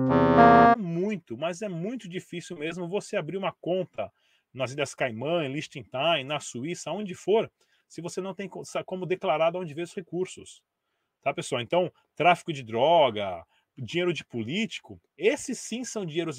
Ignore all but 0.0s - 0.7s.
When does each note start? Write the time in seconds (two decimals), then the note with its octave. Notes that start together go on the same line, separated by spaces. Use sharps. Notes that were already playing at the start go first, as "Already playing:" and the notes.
Already playing: C3
0.09 E2
0.37 A#3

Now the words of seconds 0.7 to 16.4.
muito, mas é muito difícil mesmo você abrir uma conta nas Ilhas Caimã, em Liechtenstein, na Suíça, onde for, se você não tem como declarar de onde vê os recursos. Tá, pessoal? Então, tráfico de droga, dinheiro de político, esses sim são dinheiros